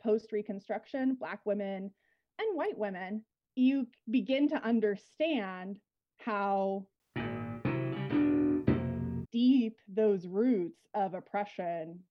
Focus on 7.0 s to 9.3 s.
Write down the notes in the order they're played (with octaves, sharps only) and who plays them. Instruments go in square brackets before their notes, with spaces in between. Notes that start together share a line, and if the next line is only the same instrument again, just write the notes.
[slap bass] G#1 A#2
C3 D#3 E3 F#3
C#3 G3
D1 E2 B2 D4
B1 F2 C3 A#3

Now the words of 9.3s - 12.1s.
deep those roots of oppression